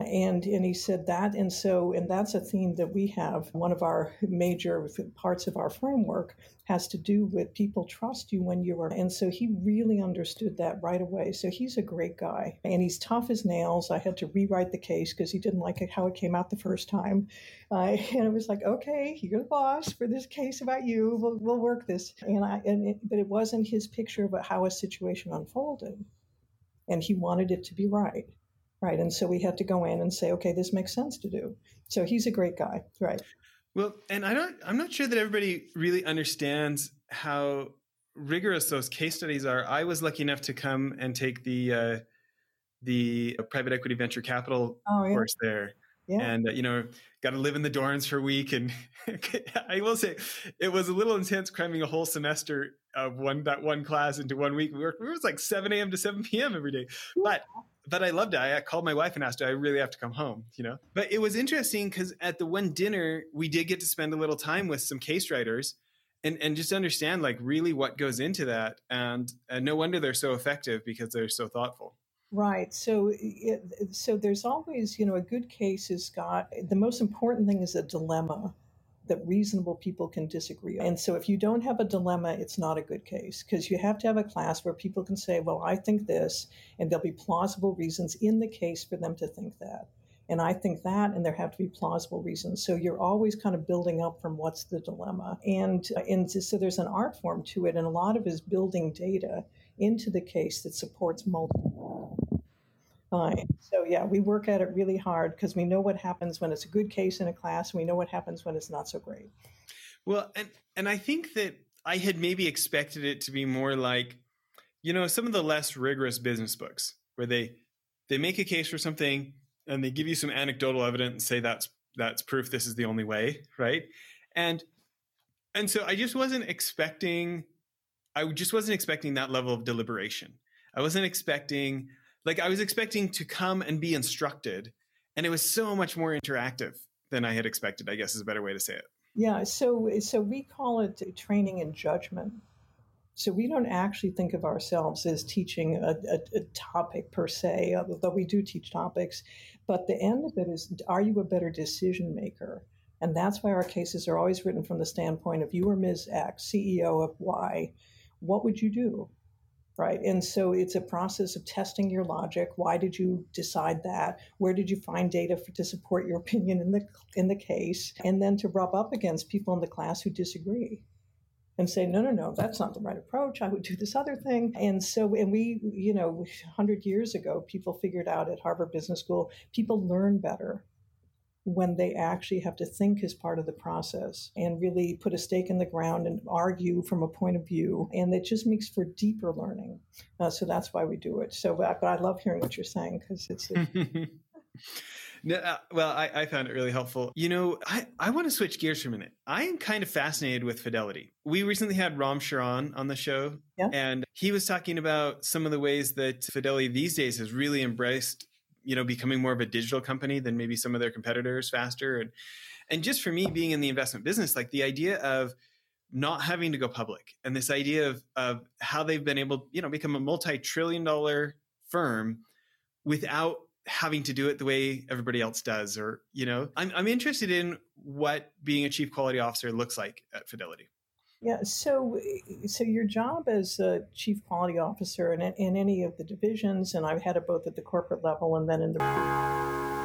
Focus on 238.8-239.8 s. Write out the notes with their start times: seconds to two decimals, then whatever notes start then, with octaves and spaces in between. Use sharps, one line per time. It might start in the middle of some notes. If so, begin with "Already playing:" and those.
Already playing: C#2 G#4
238.96 C#2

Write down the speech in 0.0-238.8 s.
And and he said that and so and that's a theme that we have. One of our major parts of our framework has to do with people trust you when you are and so he really understood that right away. So he's a great guy and he's tough as nails. I had to rewrite the case because he didn't like how it came out the first time. Uh, and it was like, okay, you're the boss for this case about you. We'll, we'll work this. And I and it, but it wasn't his picture of how a situation unfolded. And he wanted it to be right. Right. And so we had to go in and say, okay, this makes sense to do. So he's a great guy. Right. Well, and I don't, I'm not sure that everybody really understands how rigorous those case studies are. I was lucky enough to come and take the, uh, the private equity venture capital oh, yeah. course there. Yeah. And uh, you know, got to live in the dorms for a week, and I will say it was a little intense cramming a whole semester of one that one class into one week. We were it was like seven a.m. to seven p.m. every day, but but I loved it. I called my wife and asked, "Do I really have to come home?" You know. But it was interesting because at the one dinner we did get to spend a little time with some case writers, and and just understand like really what goes into that, and, and no wonder they're so effective because they're so thoughtful. Right. So, it, so there's always, you know, a good case has got the most important thing is a dilemma that reasonable people can disagree on. And so, if you don't have a dilemma, it's not a good case because you have to have a class where people can say, "Well, I think this," and there'll be plausible reasons in the case for them to think that. And I think that, and there have to be plausible reasons. So you're always kind of building up from what's the dilemma, and and so there's an art form to it, and a lot of it is building data into the case that supports multiple. Uh, so yeah, we work at it really hard because we know what happens when it's a good case in a class, we know what happens when it's not so great. Well, and and I think that I had maybe expected it to be more like, you know, some of the less rigorous business books where they they make a case for something and they give you some anecdotal evidence and say that's that's proof this is the only way, right? And and so I just wasn't expecting I just wasn't expecting that level of deliberation. I wasn't expecting, like, I was expecting to come and be instructed, and it was so much more interactive than I had expected. I guess is a better way to say it. Yeah. So, so we call it training in judgment. So we don't actually think of ourselves as teaching a, a, a, topic per se, although we do teach topics. But the end of it is, are you a better decision maker? And that's why our cases are always written from the standpoint of you are Ms. X, CEO of Y what would you do? Right. And so it's a process of testing your logic. Why did you decide that? Where did you find data for, to support your opinion in the in the case? And then to rub up against people in the class who disagree and say, no, no, no, that's not the right approach. I would do this other thing. And so, and we, you know, 100 years ago, people figured out at Harvard Business School, people learn better when they actually have to think as part of the process and really put a stake in the ground and argue from a point of view. And it just makes for deeper learning. Uh, so that's why we do it. So, but I love hearing what you're saying because it's. no, uh, well, I, I, found it really helpful. You know, I, I want to switch gears for a minute. I am kind of fascinated with Fidelity. We recently had Ram Charan on the show, yeah. and he was talking about some of the ways that Fidelity these days has really embraced you know becoming more of a digital company than maybe some of their competitors faster. And and just for me being in the investment business like the idea of not having to go public and this idea of of how they've been able you know become a multi-trillion dollar firm without having to do it the way everybody else does or you know I'm, I'm interested in what being a chief quality officer looks like at fidelity yeah, so eh, so your job as a chief quality officer in, in any of the divisions, and I've had it both at the corporate level and then in the